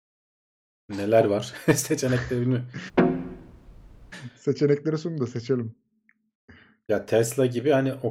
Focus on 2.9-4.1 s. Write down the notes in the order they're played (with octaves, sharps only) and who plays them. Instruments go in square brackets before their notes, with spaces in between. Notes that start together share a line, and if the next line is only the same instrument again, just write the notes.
[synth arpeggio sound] B2 E3 F#3 A#3 C4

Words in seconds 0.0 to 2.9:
Neler var? Seçenekleri bilmiyorum.